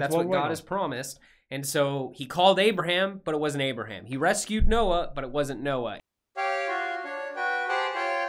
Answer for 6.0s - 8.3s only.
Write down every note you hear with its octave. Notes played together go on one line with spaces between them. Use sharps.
G4 C#5 F5 G5
F4 F#4 C6
D4 C#5
F#4 B4 G5
G4 G#4 C5 F#5 G5 A5
F4 C#5 G5 C6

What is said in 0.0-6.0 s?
That's That's, what what God waiting has promised. And so he called Abraham, but it wasn't Abraham. He rescued Noah, but it wasn't Noah.